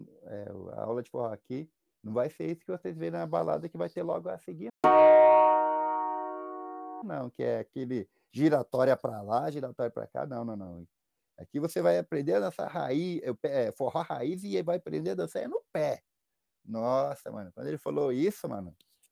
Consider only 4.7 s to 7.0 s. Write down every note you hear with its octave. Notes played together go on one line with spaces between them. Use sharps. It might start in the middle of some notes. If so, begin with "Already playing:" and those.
D#4 F#4 A#4 F#5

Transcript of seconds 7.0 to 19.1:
não, que é aquele giratória para lá, giratória para cá, não, não, não. Aqui você vai aprender a dançar raiz, é, forró raiz e vai aprender a dançar no pé. Nossa, mano, quando ele falou isso, mano,